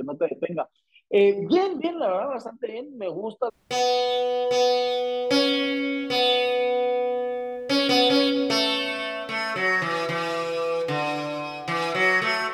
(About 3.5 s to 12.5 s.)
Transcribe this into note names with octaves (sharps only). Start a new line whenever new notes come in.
B3
B3
C#4
B3
C#4
B3
C#4
A3
A3
F#3
E3
E3
D3
E3
F#3
A3